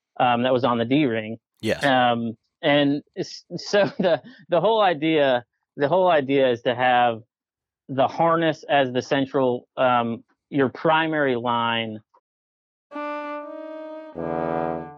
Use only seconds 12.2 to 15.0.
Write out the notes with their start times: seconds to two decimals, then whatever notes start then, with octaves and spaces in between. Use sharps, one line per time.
12.93 D4
13.44 D#4
14.16 E2 D3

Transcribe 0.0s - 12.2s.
um, that was on the D ring Yes. Um, and so the the whole idea the whole idea is to have the harness as the central um, your primary line.